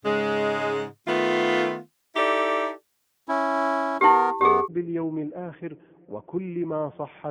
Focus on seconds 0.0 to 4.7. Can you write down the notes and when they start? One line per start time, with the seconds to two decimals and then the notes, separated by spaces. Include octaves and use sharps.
0.06 G#2 C#3 G#3
1.07 D#3 A3 B3 F4
2.16 D#4 E4 G4 A4 D5
3.28 C#4 E4
4.01 B3 E4 G4 A#4
4.41 F#2 B3 G4 G#4